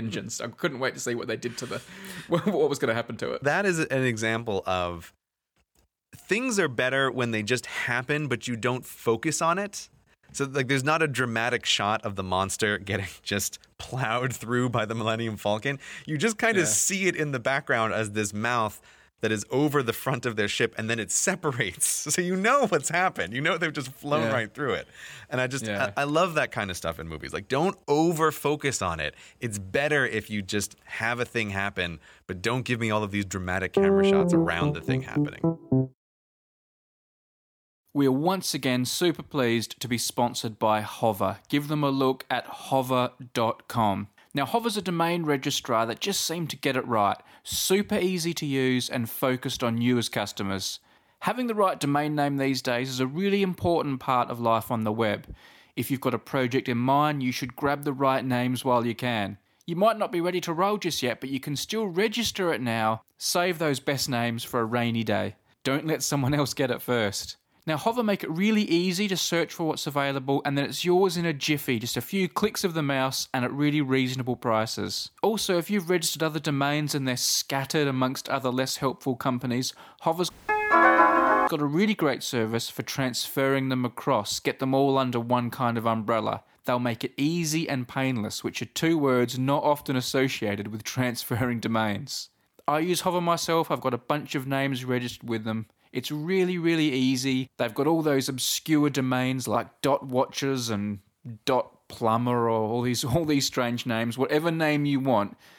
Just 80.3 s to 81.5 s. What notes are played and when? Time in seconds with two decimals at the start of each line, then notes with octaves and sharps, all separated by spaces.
80.49 G#4
80.70 A#3 E4 C#5 E6
80.82 C5 D5 F#5
80.97 D#4 E4 C#5 G#5
81.15 C4 D#5
81.27 D#4 F#4 G#4